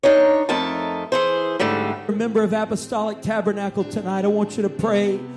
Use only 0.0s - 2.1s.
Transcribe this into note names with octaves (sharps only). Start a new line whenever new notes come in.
D4 D#4 A#4 C#5
F2 A3 D#4 A#4 A5
E3 G#4 C5
G#2 D3 G3 A3